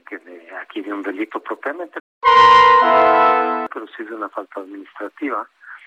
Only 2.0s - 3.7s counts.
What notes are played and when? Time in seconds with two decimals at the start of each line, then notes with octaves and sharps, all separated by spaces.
2.25 A#4 B4 A#5 C6
2.82 B3 E4 A4 E5 F5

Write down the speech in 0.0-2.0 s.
que de aquí de un delito propiamente,